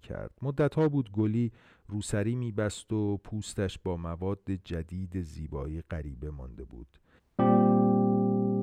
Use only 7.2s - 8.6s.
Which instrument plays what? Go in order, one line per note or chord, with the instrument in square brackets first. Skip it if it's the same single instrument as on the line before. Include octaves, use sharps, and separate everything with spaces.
[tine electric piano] A#2 G3 C4 G4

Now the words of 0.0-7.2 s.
کرد مدت ها بود گلی روسری می بست و پوستش با مواد جدید زیبایی غریبه مانده بود.